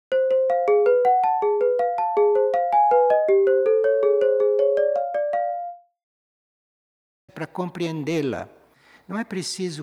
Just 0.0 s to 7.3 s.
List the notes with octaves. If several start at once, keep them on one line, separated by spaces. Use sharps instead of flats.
C5
C5
F5
G#4
B4
F#5
A5
G#4
B4
F5
A5
G#4
C5
F5
G#5
B4
D#5
G4
C5
A4
C#5
G#4
C5
G#4
C#5
D5
F5
D5
F5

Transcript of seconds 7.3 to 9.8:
para compreendê-la. Não é preciso